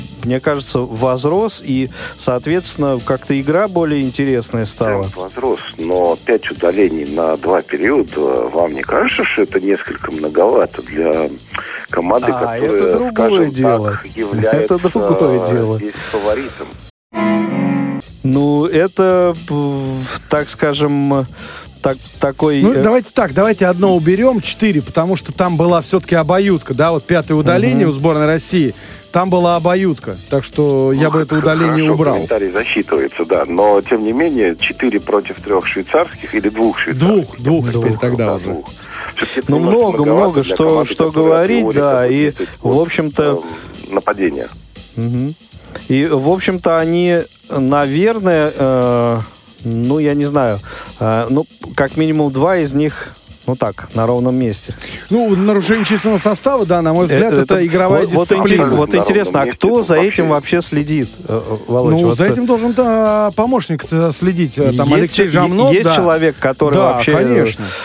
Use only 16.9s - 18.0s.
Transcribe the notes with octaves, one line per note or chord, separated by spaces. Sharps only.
A#2 E3 G#3 E4 F4
C#3 F#3 G#3 A#3 C4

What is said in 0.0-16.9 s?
мне кажется, возрос и, соответственно, как-то игра более интересная стала. Темп возрос, но пять удалений на два периода, вам не кажется, что это несколько многовато для команды, А, это которая, другое скажем дело. так, является Это другое дело. здесь фаворитом?